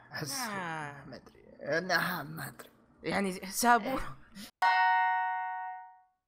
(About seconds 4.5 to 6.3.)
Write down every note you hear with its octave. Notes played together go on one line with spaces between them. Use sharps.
F#5 A#5 C#6 F#6 A#6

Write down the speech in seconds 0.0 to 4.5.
أحس آه. ما أدري. أنا ما أدري. يعني سابو.